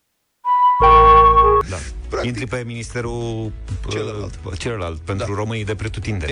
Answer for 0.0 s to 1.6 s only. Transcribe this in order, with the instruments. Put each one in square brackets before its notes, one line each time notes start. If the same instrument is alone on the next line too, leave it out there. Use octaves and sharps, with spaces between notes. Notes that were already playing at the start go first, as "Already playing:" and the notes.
[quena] B5
[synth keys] A1 A#4 G5 [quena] C#6
[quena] G#4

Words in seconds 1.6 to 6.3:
Da. Practic, Intri pe ministerul Celălalt. uh, celălalt pentru Da. românii de pretutindeni.